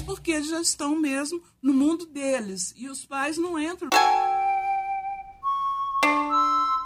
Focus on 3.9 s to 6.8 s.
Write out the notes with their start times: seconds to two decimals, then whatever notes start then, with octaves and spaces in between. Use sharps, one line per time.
3.92 F#4 A4 G5 G#5
5.41 C#6
6.03 D4
6.30 C6 E6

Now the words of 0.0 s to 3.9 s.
porque eles já estão mesmo no mundo deles. E os pais não entram